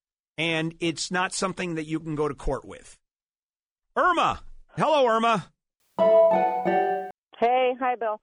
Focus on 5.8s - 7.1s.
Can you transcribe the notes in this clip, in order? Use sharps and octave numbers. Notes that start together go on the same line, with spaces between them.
A4 E5 B5
B4 F#5 A5
G4 D5 F#5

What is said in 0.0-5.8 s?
and it's not something that you can go to court with. Irma, hello, Irma.